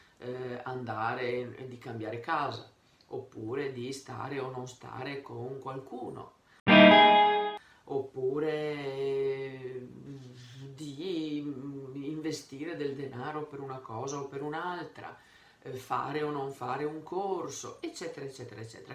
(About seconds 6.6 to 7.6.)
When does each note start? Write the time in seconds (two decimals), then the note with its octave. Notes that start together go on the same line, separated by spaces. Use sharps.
6.68 G3 A#3 C#4 D#4 E4
6.91 G#4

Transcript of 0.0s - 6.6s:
eh, andare, di cambiare casa, oppure di stare o non stare con qualcuno,